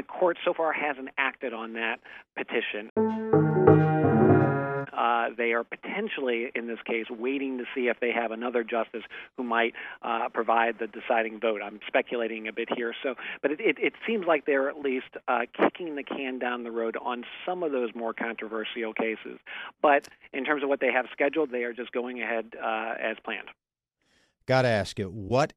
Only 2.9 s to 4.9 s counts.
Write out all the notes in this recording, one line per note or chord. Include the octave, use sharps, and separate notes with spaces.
A3
D#3
F#3
D#3
C#3
A2
B2
C#3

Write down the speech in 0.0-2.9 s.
court so far hasn't acted on that petition.